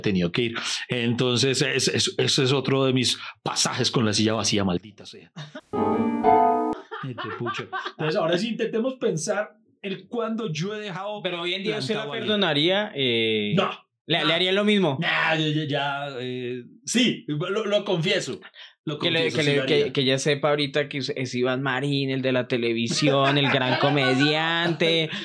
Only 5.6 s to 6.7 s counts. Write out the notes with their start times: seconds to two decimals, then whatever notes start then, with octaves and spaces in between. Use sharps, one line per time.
5.73 A3 B3 D#4 G4 G#4
5.92 A#3 D4
6.24 B3 D#4 G#4 A4 F5 F#5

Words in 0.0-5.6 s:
tenido que ir. Entonces, es- es- ese es otro de mis pasajes con la silla vacía, maldita sea.